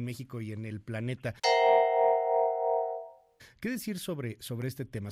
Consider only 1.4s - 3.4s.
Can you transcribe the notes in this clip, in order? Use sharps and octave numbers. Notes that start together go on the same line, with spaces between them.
A#4 C5 E5 F#5 G5 A#5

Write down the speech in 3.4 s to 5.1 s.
¿Qué decir sobre, sobre este tema?